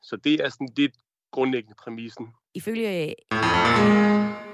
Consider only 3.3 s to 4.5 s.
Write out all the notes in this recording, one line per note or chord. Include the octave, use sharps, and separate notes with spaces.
A2
F2
F2
A#2
G#3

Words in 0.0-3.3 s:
Så det er sådan lidt grundlæggende præmissen. Ifølge